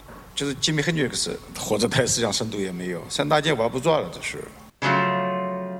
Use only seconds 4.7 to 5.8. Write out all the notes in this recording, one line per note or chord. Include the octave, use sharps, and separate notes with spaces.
C#3 F3 F#3 A3 F4